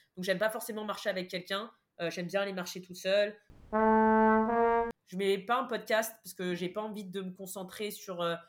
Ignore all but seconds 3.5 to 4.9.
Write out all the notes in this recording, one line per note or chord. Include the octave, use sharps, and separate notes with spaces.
A3
A#3